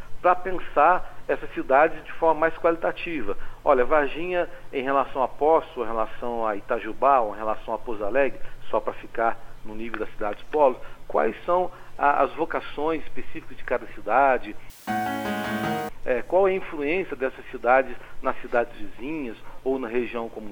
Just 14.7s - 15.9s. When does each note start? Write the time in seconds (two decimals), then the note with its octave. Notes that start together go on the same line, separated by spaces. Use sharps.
14.87 A2 F#5
15.06 C#4
15.25 G#3
15.44 A2
15.63 D#3 F#5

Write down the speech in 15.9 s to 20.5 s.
é, qual é a influência dessas cidades nas cidades vizinhas ou na região como um